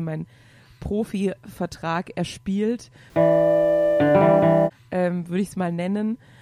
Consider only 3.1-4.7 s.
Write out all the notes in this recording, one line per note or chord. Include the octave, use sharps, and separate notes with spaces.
E3 D5
D3
G3
E3
E3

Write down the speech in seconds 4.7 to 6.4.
ähm, würde ich es mal nennen.